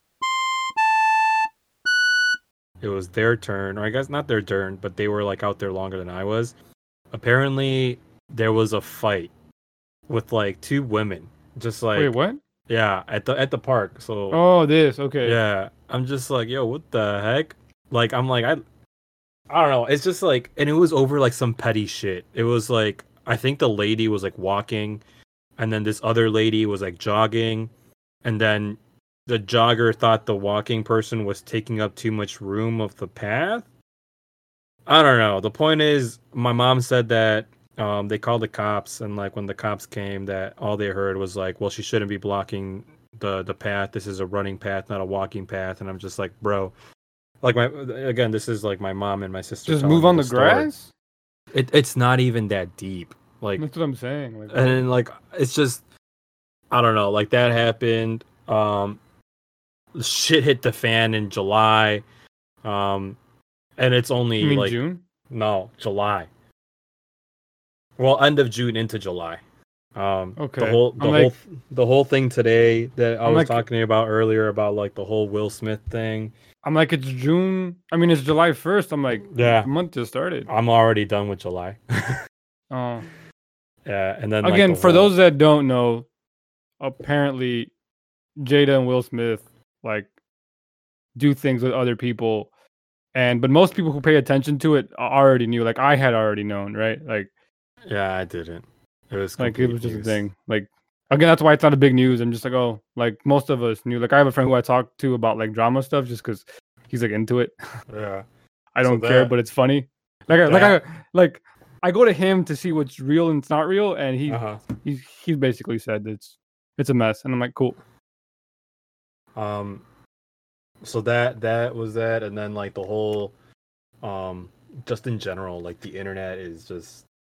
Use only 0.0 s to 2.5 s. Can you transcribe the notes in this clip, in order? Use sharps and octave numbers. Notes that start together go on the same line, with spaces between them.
C6
A5
F#6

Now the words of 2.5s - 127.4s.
it was their turn, or I guess not their turn, but they were like out there longer than I was. Apparently, there was a fight with like two women, just like Wait, what? yeah, at the at the park. So Oh, this okay. yeah, I'm just like, yo, what the heck? Like, I'm like, I, I don't know. It's just like, and it was over like some petty shit. It was like, I think the lady was like walking, and then this other lady was like jogging, and then the jogger thought the walking person was taking up too much room of the path. I don't know. The point is, my mom said that um, they called the cops, and like when the cops came, that all they heard was like, "Well, she shouldn't be blocking the the path. This is a running path, not a walking path." And I'm just like, bro, like my again, this is like my mom and my sister. Just move on the story. grass. It it's not even that deep. Like That's what I'm saying. Like, and then, like it's just I don't know, like that happened. Um shit hit the fan in July. Um and it's only you mean like June? no, July. Well, end of June into July. Um Okay. the whole the I'm whole like- the whole thing today that I I'm was like- talking to you about earlier about like the whole Will Smith thing. I'm like, it's June. I mean, it's July 1st. I'm like, Yeah. the month just started. I'm already done with July. Oh, Yeah, and then like, Again, the for whole- those that don't know, apparently Jada and Will Smith like do things with other people and but most people who pay attention to it already knew like I had already known, right? Like yeah, I didn't. It was like it was just news. a thing. Like again, that's why it's not a big news. I'm just like, oh, like most of us knew. Like I have a friend who I talk to about like drama stuff just because he's like into it. Yeah, I don't care, that- but it's funny. Like I, like I like I go to him to see what's real and it's not real, and he uh-huh. he's he's basically said it's it's a mess, and I'm like, cool. Um, so that that was that, and then like the whole, um, just in general, like the internet is just.